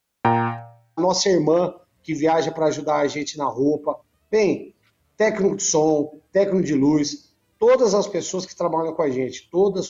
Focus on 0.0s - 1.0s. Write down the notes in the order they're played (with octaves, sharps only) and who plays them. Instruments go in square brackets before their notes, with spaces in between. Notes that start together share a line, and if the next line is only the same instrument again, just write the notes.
[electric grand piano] A#2 G5 A#5